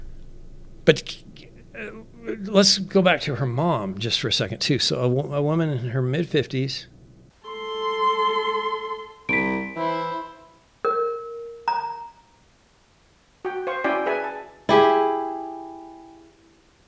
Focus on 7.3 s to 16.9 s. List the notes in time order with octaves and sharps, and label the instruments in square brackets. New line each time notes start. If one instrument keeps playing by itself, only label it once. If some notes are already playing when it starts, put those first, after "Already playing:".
[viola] A4 C6
[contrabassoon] C2 [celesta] B6 D7
[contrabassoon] E3 [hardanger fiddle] E4 C5
[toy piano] A#4
A#5
[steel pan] F#4 G5
C5 F5 C#6
C#4 E4 F#4 D5 G5 G#5
G#4 B4 E5 G#5 A5
A5
[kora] E4 G4 G#4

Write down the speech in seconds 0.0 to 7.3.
But uh, let's go back to her mom just for a second too. So a, a woman in her mid fifties,